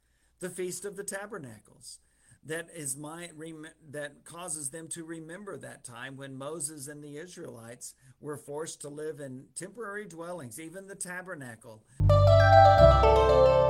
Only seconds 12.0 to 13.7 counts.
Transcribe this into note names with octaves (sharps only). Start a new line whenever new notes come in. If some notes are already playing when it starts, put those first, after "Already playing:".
Already playing: G1 G2 D3
D5
E5
G5
E5
D5
C2 C3 E3 E5
D5
A4
C5
D5
A4